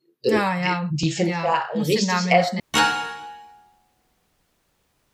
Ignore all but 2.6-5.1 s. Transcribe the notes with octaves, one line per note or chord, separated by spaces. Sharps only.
F#4 A#4 F#5 G#5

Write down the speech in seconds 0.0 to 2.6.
Äh, Ja, ja. Die, finde Ja, ich ja muss richtig ätzend.